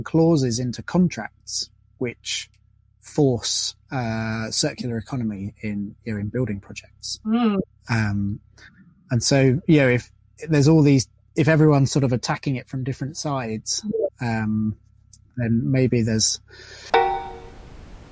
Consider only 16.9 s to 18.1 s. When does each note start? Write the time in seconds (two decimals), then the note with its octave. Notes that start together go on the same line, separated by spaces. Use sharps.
16.94 F#4 G4 A#4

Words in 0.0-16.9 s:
clauses into contracts which force uh, circular economy in you know, in building projects. Mm. Um, and so you know if there's all these, if everyone's sort of attacking it from different sides, um, then maybe there's